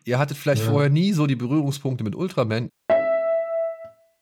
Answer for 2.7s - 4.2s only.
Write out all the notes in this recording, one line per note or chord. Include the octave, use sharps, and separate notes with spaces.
E5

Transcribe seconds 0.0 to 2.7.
Ihr hattet vielleicht Ja. vorher nie so die Berührungspunkte mit Ultraman.